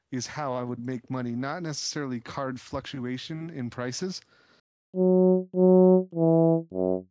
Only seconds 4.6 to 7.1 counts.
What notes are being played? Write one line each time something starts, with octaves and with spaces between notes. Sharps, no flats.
F#3
F#3
E3
F#2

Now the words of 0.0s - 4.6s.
is how I would make money, not necessarily card fluctuation in prices.